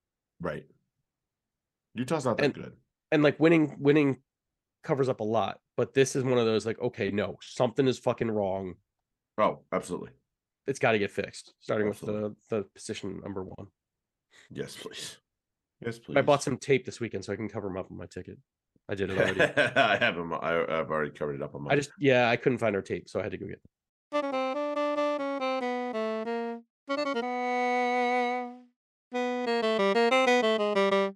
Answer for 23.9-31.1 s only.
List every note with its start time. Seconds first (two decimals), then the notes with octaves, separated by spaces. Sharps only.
24.13 D4
24.22 C#4
24.32 C4
24.54 D4
24.76 D4
24.96 D4
25.19 C#4
25.40 C4
25.61 B3
25.93 A3
26.25 A#3
26.89 C#4
26.97 D4
27.05 C#4
27.15 A#3
27.22 B3
29.13 B3
29.46 A#3
29.62 A3
29.78 G3
29.95 A#3
30.11 C4
30.27 B3
30.42 A3
30.58 G#3
30.75 G3
30.91 G3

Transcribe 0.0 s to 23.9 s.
Right. Utah's not that And- good. and like winning winning covers up a lot. But this is one of those like okay, no, something is fucking wrong. Oh, absolutely. It's got to get fixed. Starting with the the position number one. Yes, please. Yes, please. I bought some tape this weekend so I can cover them up on my ticket. I did it already. I have them. I, I've already covered it up on my. I just yeah, I couldn't find our tape, so I had to go get.